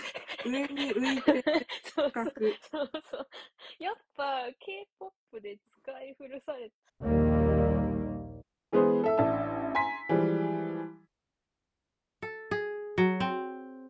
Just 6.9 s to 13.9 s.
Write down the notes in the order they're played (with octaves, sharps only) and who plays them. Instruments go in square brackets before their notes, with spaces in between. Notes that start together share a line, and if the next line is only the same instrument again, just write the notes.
[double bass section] A#1 D#2 D#3 G3 A#3
[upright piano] E3 G#3 B3 G#4 B4 C5
A4 E5 E6
A1 D4 E5 A5
G#5 A#5 C6 B6
E3 F3 G3 G#3
[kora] A4
G#4
F#3
C4